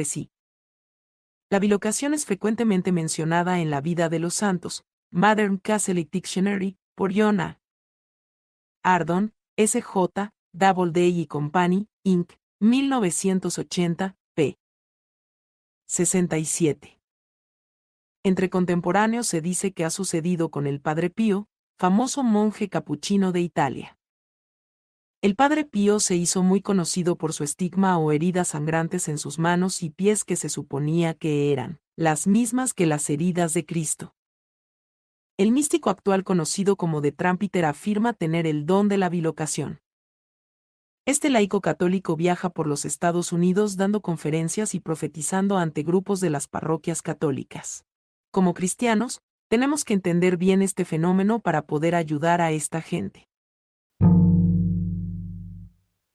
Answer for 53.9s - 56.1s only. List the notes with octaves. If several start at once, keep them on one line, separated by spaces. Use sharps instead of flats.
G1 D#3 F3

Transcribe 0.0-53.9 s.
sí. La bilocación es frecuentemente mencionada en la vida de los santos, Modern Catholic Dictionary, por Jonah Ardon, S.J., Doubleday y Company, Inc., 1980, p. 67. Entre contemporáneos se dice que ha sucedido con el Padre Pío, famoso monje capuchino de Italia. El Padre Pío se hizo muy conocido por su estigma o heridas sangrantes en sus manos y pies que se suponía que eran las mismas que las heridas de Cristo. El místico actual conocido como de Trampiter afirma tener el don de la bilocación. Este laico católico viaja por los Estados Unidos dando conferencias y profetizando ante grupos de las parroquias católicas. Como cristianos, tenemos que entender bien este fenómeno para poder ayudar a esta gente.